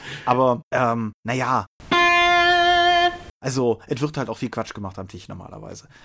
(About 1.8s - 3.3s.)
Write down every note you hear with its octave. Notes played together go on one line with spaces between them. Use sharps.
F4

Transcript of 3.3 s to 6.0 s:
also, es wird halt auch viel Quatsch gemacht am Tisch normalerweise.